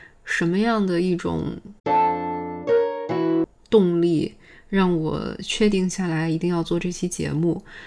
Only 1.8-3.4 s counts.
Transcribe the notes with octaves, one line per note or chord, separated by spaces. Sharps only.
F2 D4 A4
A#4 C#5
E3 E4 F#4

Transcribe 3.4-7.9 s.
动力？让我确定下来一定要做这期节目，